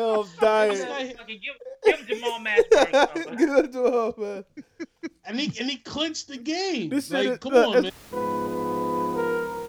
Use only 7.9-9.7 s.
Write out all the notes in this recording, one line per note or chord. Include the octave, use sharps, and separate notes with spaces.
G#2 F3 B3 B4
B4
A#4